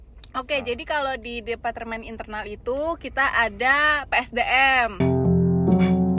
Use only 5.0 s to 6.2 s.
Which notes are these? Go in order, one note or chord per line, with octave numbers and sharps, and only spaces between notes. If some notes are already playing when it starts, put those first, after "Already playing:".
Already playing: F2 C3
F2
F#3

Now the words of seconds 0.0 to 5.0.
Oke, jadi kalau di departemen internal itu kita ada PSDM.